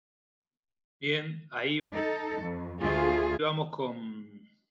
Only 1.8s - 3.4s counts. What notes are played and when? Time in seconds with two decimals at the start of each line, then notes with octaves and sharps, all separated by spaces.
1.93 D#4 A4
2.40 F2
2.81 D2 A3 F4 G#4